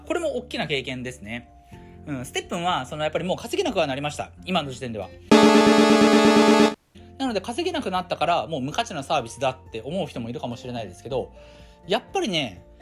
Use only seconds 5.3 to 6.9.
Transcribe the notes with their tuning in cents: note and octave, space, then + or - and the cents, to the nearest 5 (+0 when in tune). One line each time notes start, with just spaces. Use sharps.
A3 +0 D4 +0 G#4 +0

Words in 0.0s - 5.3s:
これも大きな経験ですね。うん、ステップンは、そのやっぱりもう稼げなくはなりました。今の時点では。